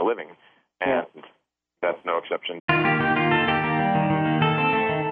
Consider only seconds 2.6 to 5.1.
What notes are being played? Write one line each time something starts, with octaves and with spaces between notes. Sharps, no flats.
D#3 F4
A#3 G4
D#3 G4
A#3 F4
D#3 A4
D#3 G4
A#3
G3
D#3
D#3
A#3
D#3 A4
C4
A3
D#3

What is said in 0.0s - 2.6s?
a living, and that's no exception